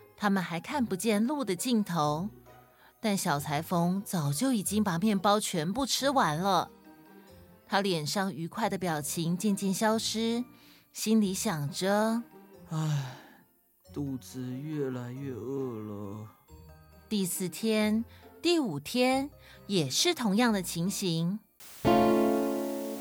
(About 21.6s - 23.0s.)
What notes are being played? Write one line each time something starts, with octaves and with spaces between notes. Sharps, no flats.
A3 C#4 D#4 F4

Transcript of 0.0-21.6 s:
他们还看不见路的尽头，但小裁缝早就已经把面包全部吃完了。他脸上愉快的表情渐渐消失，心里想着：“唉，肚子越来越饿了。”第四天、第五天也是同样的情形。